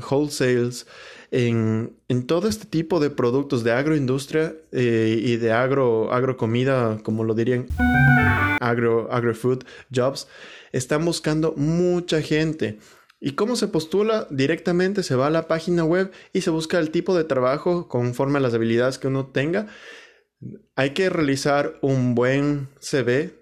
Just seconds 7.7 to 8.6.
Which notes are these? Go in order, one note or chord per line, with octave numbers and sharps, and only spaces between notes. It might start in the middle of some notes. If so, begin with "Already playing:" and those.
Already playing: D2
B3 F#5
C#3 G5
B3 F#5
A4
G2
F#4
D4